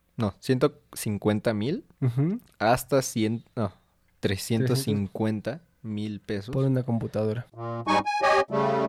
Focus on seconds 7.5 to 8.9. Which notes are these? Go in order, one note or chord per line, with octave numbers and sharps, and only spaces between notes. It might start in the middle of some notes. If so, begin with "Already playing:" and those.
A#2
G#2 G3 D#4 G#5 C#6
G#5
G4 C#5 D#5 G#5
C#3 G3 A3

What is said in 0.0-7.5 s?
no, 150 mil hasta 100, no, 350 mil pesos Por una computadora.